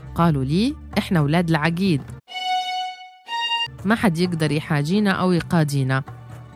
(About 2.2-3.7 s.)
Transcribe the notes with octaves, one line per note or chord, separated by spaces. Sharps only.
F#5
A#5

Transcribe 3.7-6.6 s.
ما حد يقدر يحاجينا أو يقاضينا.